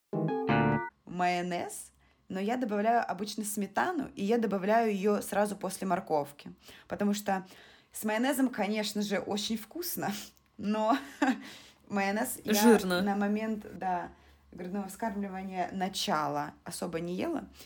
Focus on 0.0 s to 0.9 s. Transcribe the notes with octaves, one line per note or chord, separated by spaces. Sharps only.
D#3 E3 G#3 G4
C4 A4 G#5
D2 A#2 F4 A#5 D6 F#6
B6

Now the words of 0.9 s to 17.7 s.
майонез, но я добавляю обычно сметану, и я добавляю ее сразу после морковки, потому что с майонезом, конечно же, очень вкусно, но майонез Жирно. я на момент, да, грудного вскармливания начала особо не ела,